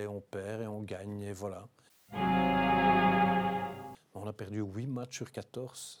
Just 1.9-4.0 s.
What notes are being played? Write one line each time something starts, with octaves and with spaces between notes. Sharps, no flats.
G#1 G2 C3 F#3 G#4 F5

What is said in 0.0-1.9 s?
Et on perd et on gagne. Et voilà.